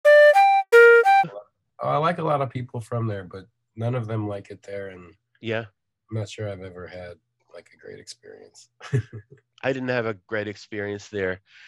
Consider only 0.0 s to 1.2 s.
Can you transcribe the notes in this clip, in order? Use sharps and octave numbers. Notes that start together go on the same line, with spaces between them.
D5
G5
A#4
G5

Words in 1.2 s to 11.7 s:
lot- oh, I like a lot of people from there, but none of them like it there and Yeah, I'm not sure I've ever had like a great experience. I didn't have a great experience there.